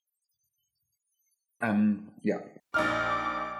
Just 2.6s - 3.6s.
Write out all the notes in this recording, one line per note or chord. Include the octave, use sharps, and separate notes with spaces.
A#1 D#4 D6 F6